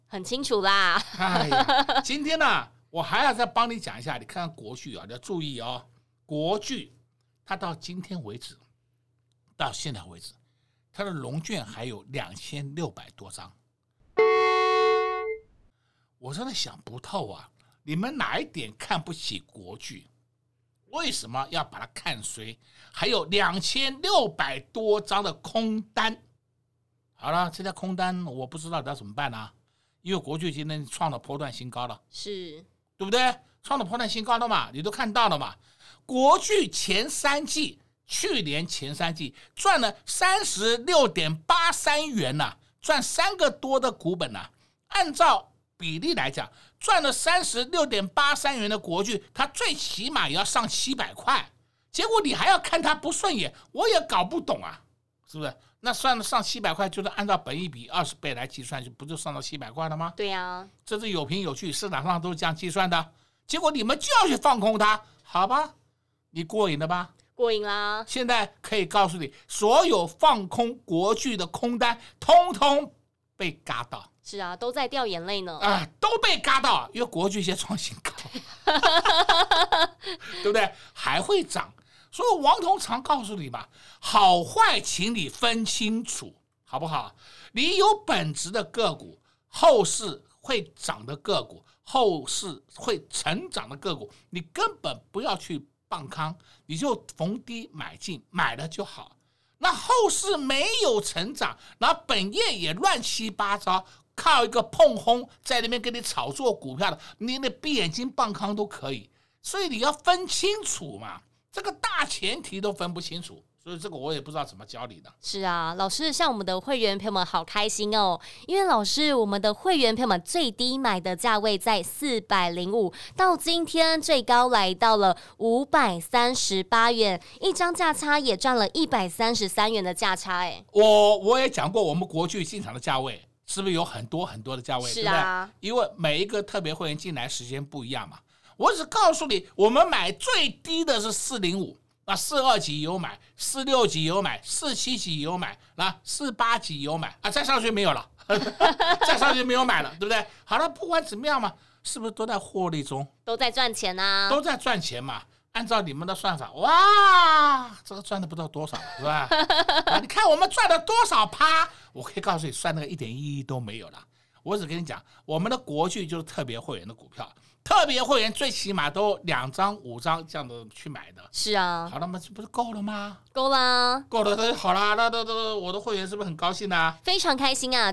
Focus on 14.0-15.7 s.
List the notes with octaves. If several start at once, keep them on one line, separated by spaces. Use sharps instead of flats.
F#4 A4 C7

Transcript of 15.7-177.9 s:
我真的想不透啊！你们哪一点看不起国剧？为什么要把它看衰？还有两千六百多张的空单。好了，这条空单我不知道要怎么办呢、啊？因为国巨今天创了波段新高了，是对不对？创了波段新高了嘛？你都看到了嘛？国巨前三季，去年前三季赚了三十六点八三元呐、啊，赚三个多的股本呐、啊。按照比例来讲，赚了三十六点八三元的国巨，它最起码也要上七百块。结果你还要看它不顺眼，我也搞不懂啊，是不是？那算了上七百块，就是按照本一比二十倍来计算，就不就上到七百块了吗？对呀、啊，这是有凭有据，市场上都是这样计算的。结果你们就要去放空它，好吧？你过瘾了吧？过瘾啦！现在可以告诉你，所有放空国剧的空单，通通被嘎到。是啊，都在掉眼泪呢。啊，都被嘎到，因为国巨先创新高，对不对？还会涨。所以王彤常告诉你嘛，好坏请你分清楚，好不好？你有本质的个股，后市会涨的个股，后市会成长的个股，你根本不要去傍康，你就逢低买进，买了就好。那后市没有成长，那本业也乱七八糟，靠一个碰轰在那边给你炒作股票的，你那闭眼睛傍康都可以。所以你要分清楚嘛。这个大前提都分不清楚，所以这个我也不知道怎么教你的。是啊，老师，像我们的会员朋友们好开心哦，因为老师，我们的会员朋友们最低买的价位在四百零五，到今天最高来到了五百三十八元，一张价差也赚了一百三十三元的价差。哎，我我也讲过，我们国巨进场的价位是不是有很多很多的价位？是啊，对不对？因为每一个特别会员进来时间不一样嘛。我只告诉你，我们买最低的是四零五，那四二级有买，四六级有买，四七级有买，那四八级有买啊，再上去没有了，再上去没有买了，对不对？好了，不管怎么样嘛，是不是都在获利中，都在赚钱啊，都在赚钱嘛。按照你们的算法，哇，这个赚的不知道多少，是吧？啊，你看我们赚了多少趴？我可以告诉你，算那个一点意义都没有了。我只跟你讲，我们的国剧就是特别会员的股票，特别会员最起码都两张、五张这样的去买的。是啊，好了吗？这不是够了吗？够啦，够了，那就好啦，那那那我的会员是不是很高兴呢？非常开心啊！